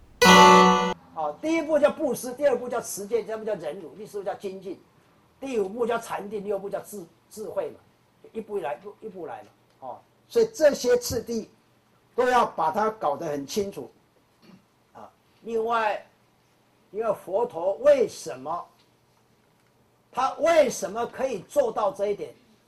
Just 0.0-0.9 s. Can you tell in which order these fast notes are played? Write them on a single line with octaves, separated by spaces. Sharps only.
B4 F#3 D4